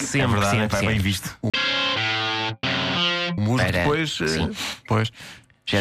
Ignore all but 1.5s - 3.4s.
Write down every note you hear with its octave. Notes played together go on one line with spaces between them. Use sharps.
C#4 C5
A2
F#2 C3
F3